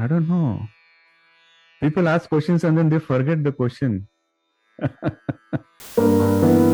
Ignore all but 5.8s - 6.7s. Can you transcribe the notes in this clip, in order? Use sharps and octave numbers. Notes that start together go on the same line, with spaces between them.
G2 A#3
G2
E3 B3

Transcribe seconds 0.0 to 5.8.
I don't know. People ask questions and then they forget the question.